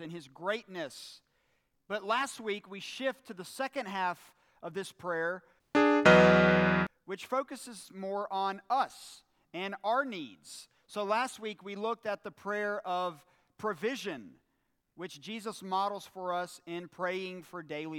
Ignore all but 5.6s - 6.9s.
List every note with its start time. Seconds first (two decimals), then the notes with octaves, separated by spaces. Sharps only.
5.75 D4 G#4
6.05 E2 F#3 B4 D#5 F6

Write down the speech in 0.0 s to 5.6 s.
and his greatness. But last week, we shift to the second half of this prayer,